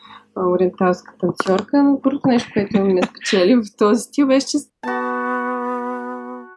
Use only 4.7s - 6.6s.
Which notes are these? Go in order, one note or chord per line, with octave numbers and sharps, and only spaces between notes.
B3 F#4 A5